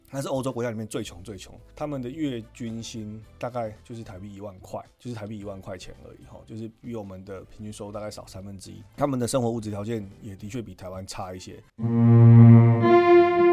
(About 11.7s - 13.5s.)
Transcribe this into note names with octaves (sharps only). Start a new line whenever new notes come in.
A#2
F4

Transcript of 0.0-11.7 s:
那是欧洲国家里面最穷最穷，他们的月均薪大概就是台币一万块，就是台币一万块钱而已哈，就是比我们的平均收入大概少三分之一。他们的生活物质条件也的确比台湾差一些。